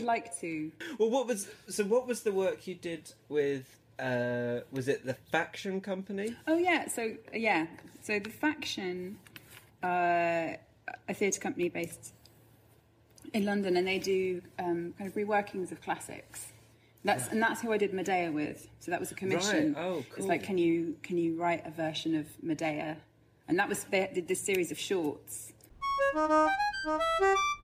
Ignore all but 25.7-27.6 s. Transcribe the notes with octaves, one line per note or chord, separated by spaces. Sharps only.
C#6
C#5
D#4
D#4
G5
G#5
G6
D#4
E5
G4
D6